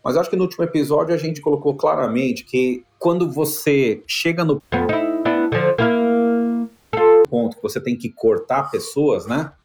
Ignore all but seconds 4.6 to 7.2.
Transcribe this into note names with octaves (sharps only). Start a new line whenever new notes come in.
F2 B3
D#4 E4
B3 D4 E4
D3 F3
A#3 E4 A#4
F4 A4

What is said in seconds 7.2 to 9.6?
ponto que você tem que cortar pessoas, né?